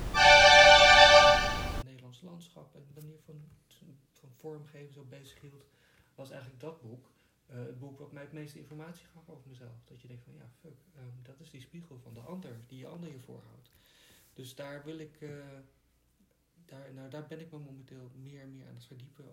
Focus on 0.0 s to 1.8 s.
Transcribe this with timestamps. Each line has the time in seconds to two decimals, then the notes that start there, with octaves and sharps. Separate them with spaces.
0.13 D5 F#5 G5 A5 D6